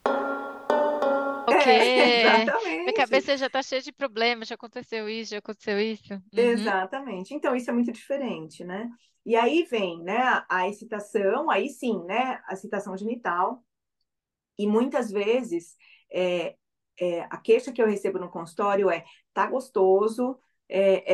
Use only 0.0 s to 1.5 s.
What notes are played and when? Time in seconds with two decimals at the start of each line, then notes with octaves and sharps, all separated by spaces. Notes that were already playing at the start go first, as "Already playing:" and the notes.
0.06 C#4
0.70 D4
1.02 C#4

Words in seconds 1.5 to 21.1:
o é, quê. exatamente. Minha cabeça já está cheia de problemas, já aconteceu isso, já aconteceu isso. Uhum. Exatamente. Então, isso é muito diferente, né? E aí vem, né, a, a excitação, aí sim, né, a excitação genital. E muitas vezes, é, é, a queixa que eu recebo no consultório é, tá gostoso, é,